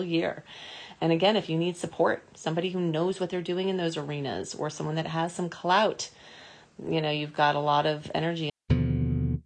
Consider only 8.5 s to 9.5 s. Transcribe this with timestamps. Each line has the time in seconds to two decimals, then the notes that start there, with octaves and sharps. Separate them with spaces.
8.69 D#2 B2 D3 F3